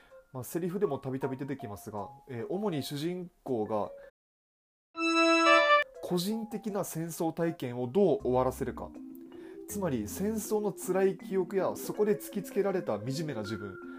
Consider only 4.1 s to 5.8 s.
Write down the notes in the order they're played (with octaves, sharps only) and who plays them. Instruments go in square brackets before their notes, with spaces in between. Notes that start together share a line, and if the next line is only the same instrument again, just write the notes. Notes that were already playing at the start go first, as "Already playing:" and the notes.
[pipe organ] E4 E6
[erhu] D5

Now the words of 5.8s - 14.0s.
個人的な戦争体験をどう終わらせるか。つまり戦争の辛い記憶やそこで突きつけられた惨めな自分